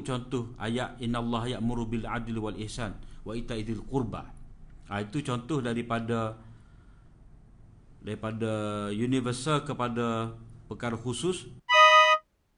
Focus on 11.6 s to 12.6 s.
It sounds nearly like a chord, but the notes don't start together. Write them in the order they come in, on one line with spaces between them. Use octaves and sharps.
B5 D#6 D#5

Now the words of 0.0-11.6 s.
contoh ayat innallaha ya'muru bil adli wal ihsan wa ita'idzil qurbah ha, itu contoh daripada daripada universal kepada perkara khusus